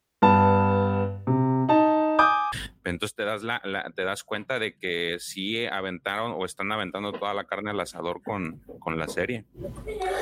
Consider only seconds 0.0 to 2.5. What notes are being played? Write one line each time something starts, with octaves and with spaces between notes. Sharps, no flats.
G2 B3 A5
C3
D#4 A5
G#5 D6 D#6 G6